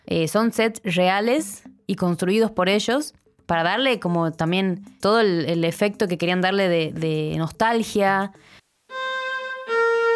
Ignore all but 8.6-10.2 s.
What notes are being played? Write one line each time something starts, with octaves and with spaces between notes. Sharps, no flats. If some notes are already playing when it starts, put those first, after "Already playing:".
C5
A#4